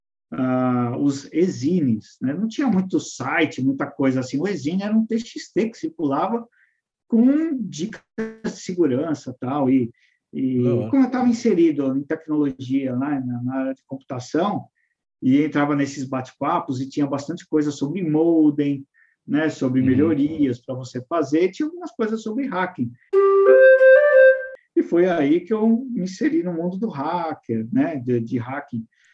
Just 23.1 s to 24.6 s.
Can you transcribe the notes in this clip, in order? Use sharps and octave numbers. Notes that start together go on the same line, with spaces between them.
G4
C5
C5
D5
C5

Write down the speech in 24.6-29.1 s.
E foi aí que eu me inseri no mundo do hacker, né, de, de hacking.